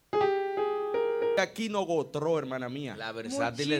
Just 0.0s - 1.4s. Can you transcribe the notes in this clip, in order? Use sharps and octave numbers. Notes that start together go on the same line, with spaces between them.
G#4
G4
G#4
A#4
A#4